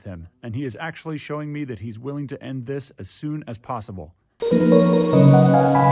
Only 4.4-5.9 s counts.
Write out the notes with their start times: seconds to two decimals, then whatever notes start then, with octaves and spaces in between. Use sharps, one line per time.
4.42 A#4
4.51 F3 A#3 D#4 B4
4.72 A#4 C#5
4.93 A#4 C#5
5.13 C#3 F#3 C#4 B4 D#5
5.33 D#5 F#5
5.54 F5 G#5
5.75 C#3 G#5 B5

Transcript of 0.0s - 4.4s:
him, and he is actually showing me that he's willing to end this as soon as possible.